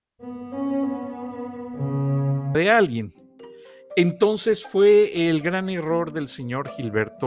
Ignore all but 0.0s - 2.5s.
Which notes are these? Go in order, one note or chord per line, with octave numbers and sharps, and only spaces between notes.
B3
C#4
B3
C#3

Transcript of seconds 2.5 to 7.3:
de alguien. Entonces fue el gran error del señor Gilberto